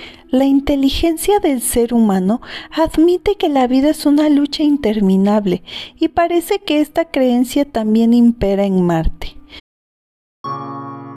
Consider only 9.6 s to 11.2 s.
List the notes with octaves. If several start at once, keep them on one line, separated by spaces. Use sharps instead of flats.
A#2 C#3 C#6 D6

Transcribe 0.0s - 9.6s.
La inteligencia del ser humano admite que la vida es una lucha interminable y parece que esta creencia también impera en Marte.